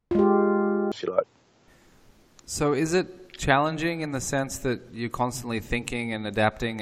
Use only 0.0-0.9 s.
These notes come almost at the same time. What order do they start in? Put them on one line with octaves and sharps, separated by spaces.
F4 G#3 G4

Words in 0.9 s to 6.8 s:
if you like. So, is it challenging in the sense that you're constantly thinking and adapting